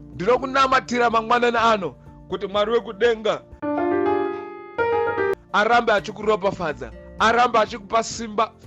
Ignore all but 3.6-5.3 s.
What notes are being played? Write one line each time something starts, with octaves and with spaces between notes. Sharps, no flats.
D4
F4
G4
G#4
A#4
G#4
A#4
G4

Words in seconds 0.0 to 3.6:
ndinokunamatira mangwanani ano kuti mwari wekudenga